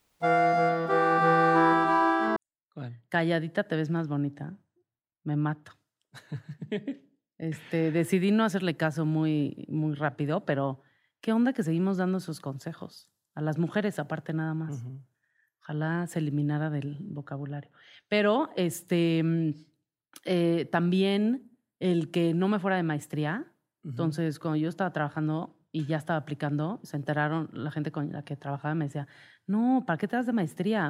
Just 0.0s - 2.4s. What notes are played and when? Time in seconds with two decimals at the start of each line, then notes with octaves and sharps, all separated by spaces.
0.22 E3 F5
0.56 E3
0.89 E3 G4
1.21 E3
1.54 E4
1.87 E4
2.20 A3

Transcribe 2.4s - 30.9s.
¿Cuál? Calladita te ves más bonita. Me mato. este, decidí no hacerle caso muy, muy rápido, pero ¿Qué onda que seguimos dando esos consejos? A las mujeres, aparte nada más. Ojalá se eliminara del vocabulario. Pero este eh, también el que no me fuera de maestría. Entonces, cuando yo estaba trabajando y ya estaba aplicando, se enteraron la gente con la que trabajaba me decía, no, ¿para qué te das de maestría?